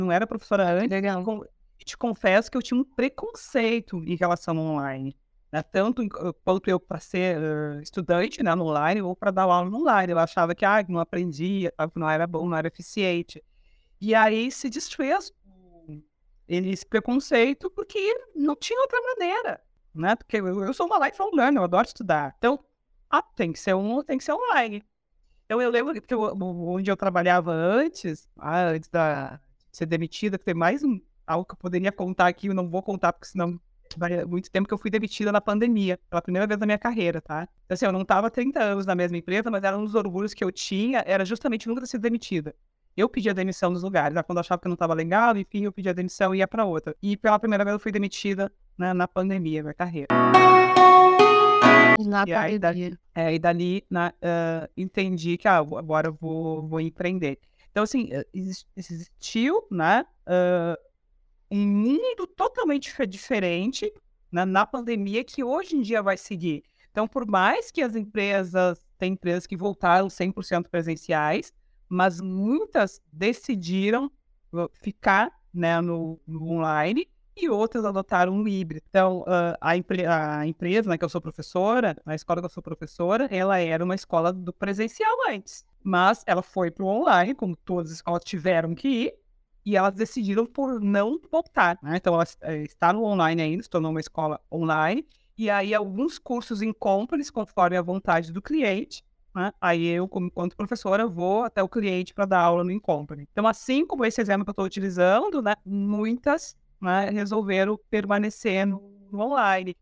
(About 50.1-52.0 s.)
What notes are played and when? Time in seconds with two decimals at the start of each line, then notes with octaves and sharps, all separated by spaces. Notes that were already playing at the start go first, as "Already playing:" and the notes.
Already playing: B2 G#3 C#4 E4
50.34 F#4
50.76 F#4
51.19 G#4
51.62 B2 G#3 C#4 E4